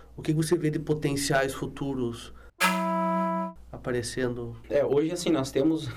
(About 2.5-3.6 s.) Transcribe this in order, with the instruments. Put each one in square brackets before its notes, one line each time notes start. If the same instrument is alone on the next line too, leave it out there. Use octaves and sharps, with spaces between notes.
[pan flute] F#3 [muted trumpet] E4